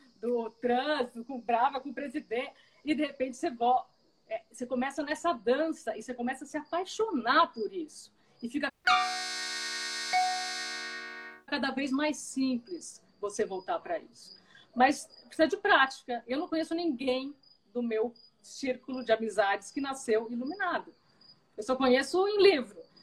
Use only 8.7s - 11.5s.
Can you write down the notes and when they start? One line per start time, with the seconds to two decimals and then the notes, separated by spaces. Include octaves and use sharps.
8.87 A#3 D#4 F#4 F#5 D6 D#6 F6
10.13 F#5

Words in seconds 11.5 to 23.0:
cada vez mais simples você voltar para isso. Mas precisa de prática. Eu não conheço ninguém do meu círculo de amizades que nasceu iluminado. Eu só conheço em livro.